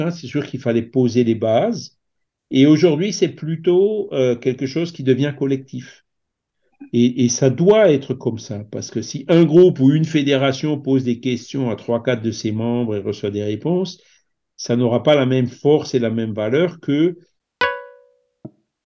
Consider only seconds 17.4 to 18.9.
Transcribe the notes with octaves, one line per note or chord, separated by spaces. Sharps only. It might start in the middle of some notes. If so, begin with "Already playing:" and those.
B4 C#5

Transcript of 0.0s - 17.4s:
Hein. C'est sûr qu'il fallait poser les bases. Et aujourd'hui, c'est plutôt euh, quelque chose qui devient collectif. Et, et, ça doit être comme ça, parce que si un groupe ou une fédération pose des questions à trois, quatre de ses membres et reçoit des réponses, ça n'aura pas la même force et la même valeur que